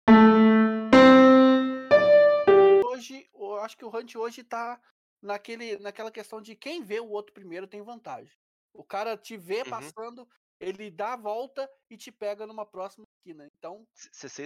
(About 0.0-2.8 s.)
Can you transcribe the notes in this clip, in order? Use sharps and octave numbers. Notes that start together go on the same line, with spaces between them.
A3
C4
D5
G4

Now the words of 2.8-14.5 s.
hoje, eu acho que o Hunt hoje tá naquele, naquela questão de quem vê o outro primeiro tem vantagem. O cara te vê Uhum. passando, ele dá a volta e te pega numa próxima esquina. Então, Você ser